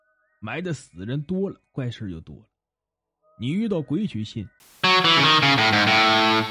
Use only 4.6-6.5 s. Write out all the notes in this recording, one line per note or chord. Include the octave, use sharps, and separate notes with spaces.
F#3
E3
C#3
D#3
C#3
A2
G#2
A2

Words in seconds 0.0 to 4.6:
埋的死人多了，怪事就多了。你遇到鬼娶亲，